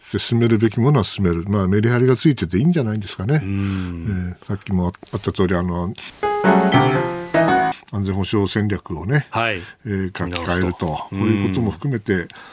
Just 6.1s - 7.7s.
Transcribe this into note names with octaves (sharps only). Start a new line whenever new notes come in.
G#4
F#3 G3 A3 C#4 F#4 G#4
D2 C3 G4 B6 G7
F3
E3 D#4 D#5 E5
A1 F#4